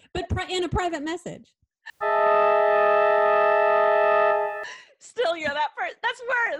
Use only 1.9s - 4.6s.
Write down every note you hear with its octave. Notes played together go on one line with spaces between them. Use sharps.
G#4 D#5 E5 A5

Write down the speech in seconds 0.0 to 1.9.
but pri- in a private message.